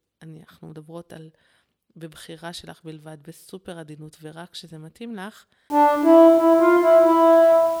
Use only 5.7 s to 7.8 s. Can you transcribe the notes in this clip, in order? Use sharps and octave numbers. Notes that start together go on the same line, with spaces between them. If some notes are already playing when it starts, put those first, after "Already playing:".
D4
E4
E4
F4
E4
E4